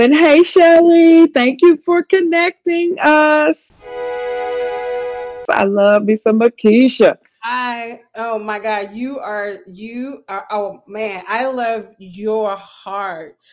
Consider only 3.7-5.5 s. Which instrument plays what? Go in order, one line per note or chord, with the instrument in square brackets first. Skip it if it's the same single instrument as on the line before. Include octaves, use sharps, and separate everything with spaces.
[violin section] E4 G#4 B4 F#5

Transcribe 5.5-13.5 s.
I love me some Makisha. I oh my god, you are you are oh man, I love your heart,